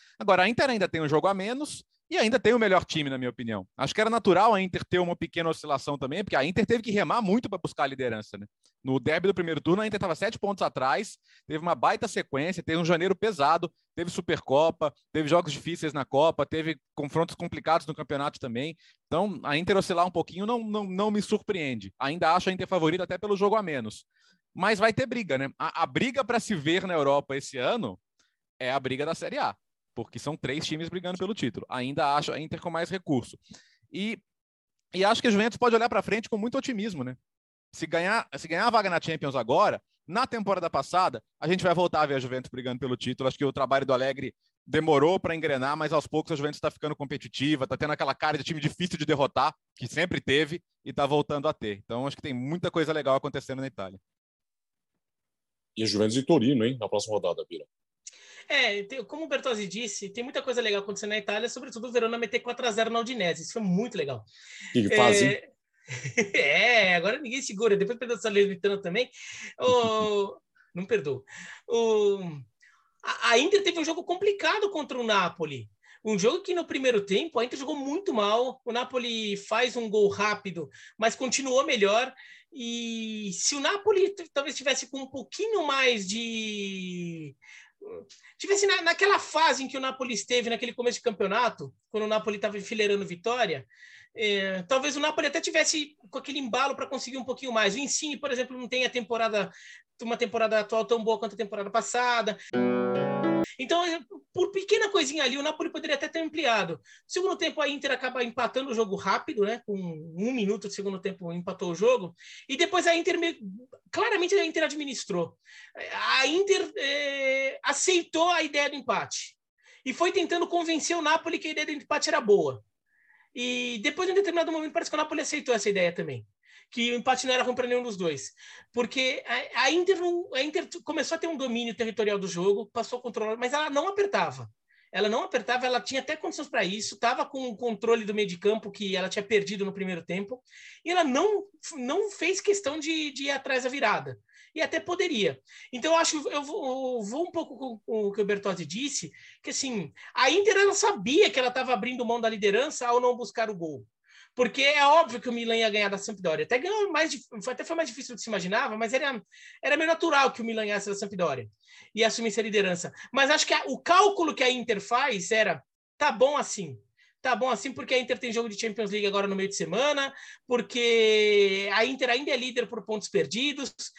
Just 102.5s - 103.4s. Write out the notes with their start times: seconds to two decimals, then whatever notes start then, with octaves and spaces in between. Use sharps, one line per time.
102.53 B2 G3 B3
102.95 C#3 C#4
103.23 E4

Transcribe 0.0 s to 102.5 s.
Agora, a Inter ainda tem um jogo a menos, e ainda tem o melhor time, na minha opinião. Acho que era natural a Inter ter uma pequena oscilação também, porque a Inter teve que remar muito para buscar a liderança. Né? No derby do primeiro turno, a Inter estava sete pontos atrás, teve uma baita sequência, teve um janeiro pesado, teve Supercopa, teve jogos difíceis na Copa, teve confrontos complicados no campeonato também. Então, a Inter oscilar um pouquinho não, não, não me surpreende. Ainda acho a Inter favorita até pelo jogo a menos. Mas vai ter briga, né? A, a briga para se ver na Europa esse ano é a briga da Série A porque são três times brigando pelo título. Ainda acho a Inter com mais recurso. E, e acho que a Juventus pode olhar para frente com muito otimismo, né? Se ganhar, se ganhar a vaga na Champions agora, na temporada passada, a gente vai voltar a ver a Juventus brigando pelo título. Acho que o trabalho do Alegre demorou para engrenar, mas aos poucos a Juventus está ficando competitiva, está tendo aquela cara de time difícil de derrotar, que sempre teve, e está voltando a ter. Então acho que tem muita coisa legal acontecendo na Itália. E a Juventus e Torino, hein, na próxima rodada, Pira. É, tem, como o Bertozzi disse, tem muita coisa legal acontecendo na Itália, sobretudo o Verona meter 4x0 na Udinese. Isso foi muito legal. Que fase? É... é, agora ninguém segura. Depois perdeu essa Salernitana também. O... Não perdoa. O... A, a Inter teve um jogo complicado contra o Napoli. Um jogo que no primeiro tempo a Inter jogou muito mal. O Napoli faz um gol rápido, mas continuou melhor. E se o Napoli talvez tivesse com um pouquinho mais de tivesse na, naquela fase em que o Napoli esteve naquele começo de campeonato, quando o Napoli estava enfileirando vitória, é, talvez o Napoli até tivesse com aquele embalo para conseguir um pouquinho mais. O Insigne, por exemplo, não tem a temporada uma temporada atual tão boa quanto a temporada passada.